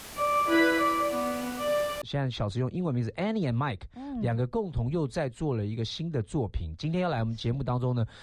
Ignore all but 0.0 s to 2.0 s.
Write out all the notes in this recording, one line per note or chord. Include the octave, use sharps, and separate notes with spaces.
D5
E4 B4
D5
B3
D5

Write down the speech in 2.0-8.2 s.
现在小石用英文名字 Annie and Mike，两个共同又在做了一个新的作品。今天要来我们节目当中呢，